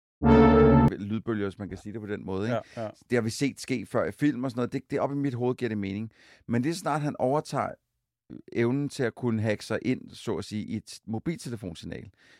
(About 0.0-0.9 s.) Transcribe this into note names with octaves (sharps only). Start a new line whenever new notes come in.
D2 C#3 A#3 A4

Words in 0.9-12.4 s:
kan, lydbølger, hvis man kan sige det på den måde. Ikke? Ja, ja. Det har vi set ske før i film og sådan noget. Det, det op i mit hoved giver det mening. Men det er snart, han overtager øh, evnen til at kunne hacke sig ind, så at sige, i et mobiltelefonsignal,